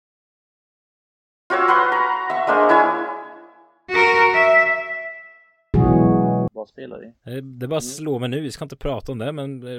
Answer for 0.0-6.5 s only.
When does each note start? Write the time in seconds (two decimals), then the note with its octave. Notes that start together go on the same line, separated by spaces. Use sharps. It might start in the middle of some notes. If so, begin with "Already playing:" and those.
1.50 F4 F#4 C#5 E6
1.68 B4 F#5 C6 C#6
1.92 A#5
2.30 E5 C#6
2.47 G#3 A#3 D4 C5
2.69 E4 C#5 E5 G#5
3.90 F#4 A#4
4.34 E5
5.74 B2 E3 F#3 G#3 F#4 G#4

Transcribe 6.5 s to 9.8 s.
Vad spelar i. Det, det bara mm. slår mig nu, vi ska inte prata om det, men